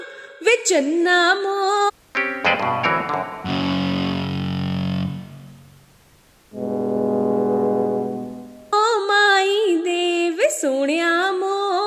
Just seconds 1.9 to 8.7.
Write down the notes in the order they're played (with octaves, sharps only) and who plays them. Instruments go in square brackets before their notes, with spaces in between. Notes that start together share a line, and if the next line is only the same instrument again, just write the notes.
[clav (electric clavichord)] C4 C#4 G4
F2 G#3 C4 B4 C5 D5
G2 B2
D2 E3 C4 A#4 C#5
F#2 D3
[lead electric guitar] F#2 C#3
[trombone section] G2 B2 G#3